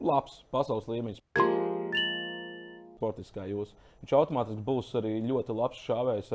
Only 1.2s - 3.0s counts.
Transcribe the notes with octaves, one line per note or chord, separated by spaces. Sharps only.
F3 G#3 A#3 G4 C6 G#6
A6 F7 F#7